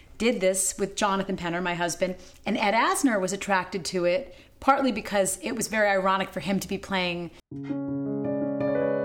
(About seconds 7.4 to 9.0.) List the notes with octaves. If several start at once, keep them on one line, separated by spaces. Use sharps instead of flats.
C#3
C#4
C#3
G#3
C#3 D5
C#4
C#3 D5
C#5
B4
G#3 C#5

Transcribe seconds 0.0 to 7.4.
Did this with Jonathan Penner, my husband, and Ed Asner was attracted to it partly because it was very ironic for him to be playing,